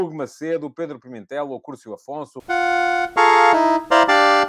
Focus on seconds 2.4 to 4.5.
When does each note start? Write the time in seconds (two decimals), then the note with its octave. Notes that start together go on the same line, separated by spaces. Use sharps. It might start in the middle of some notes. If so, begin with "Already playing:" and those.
2.49 F4 F#5
3.17 F4 G#4 A4 F5 A#5 C#6
3.52 D#4 E4
3.91 E4 C5 D5 F5 A#5
4.08 D4 G4 D5 F5 A5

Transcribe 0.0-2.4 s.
Hugo Macedo, o Pedro Pimentel, o Curcio Afonso,